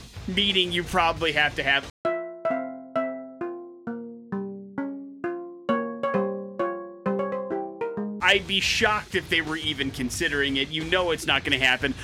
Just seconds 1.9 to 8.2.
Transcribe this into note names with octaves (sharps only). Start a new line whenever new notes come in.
F4 E5
E5
C4 F5
C4 E5
F4
A#3
G3
C#4
F4
A#3 C#5
C#5
G3 C5
F4 C#5
G3 C5
C#5
C5
E4 G4
A#4
G#3